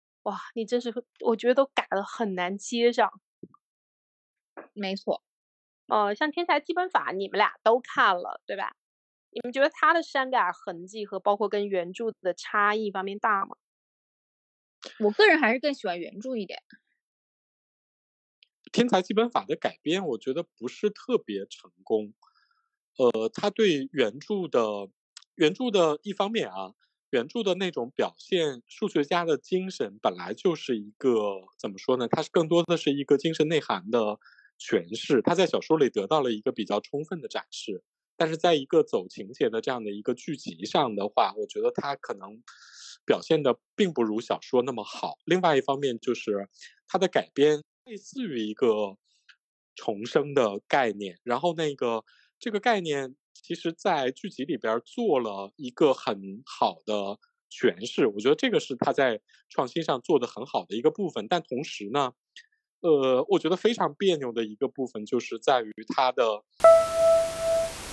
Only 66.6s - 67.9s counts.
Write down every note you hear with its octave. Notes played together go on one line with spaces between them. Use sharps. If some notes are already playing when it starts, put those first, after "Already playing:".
E5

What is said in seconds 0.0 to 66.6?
哇，你真是我觉得都改了很难接上。没错，呃，像《天才基本法》，你们俩都看了，对吧？你们觉得它的删改痕迹和包括跟原著的差异方面大吗？我个人还是更喜欢原著一点。天才基本法的改编，我觉得不是特别成功。呃，他对原著的原著的一方面啊，原著的那种表现，数学家的精神本来就是一个怎么说呢？它是更多的是一个精神内涵的诠释，他在小说里得到了一个比较充分的展示。但是在一个走情节的这样的一个剧集上的话，我觉得他可能表现的并不如小说那么好。另外一方面就是它的改编类似于一个重生的概念，然后那个这个概念其实在剧集里边做了一个很好的诠释，我觉得这个是他在创新上做的很好的一个部分。但同时呢，呃，我觉得非常别扭的一个部分就是在于他的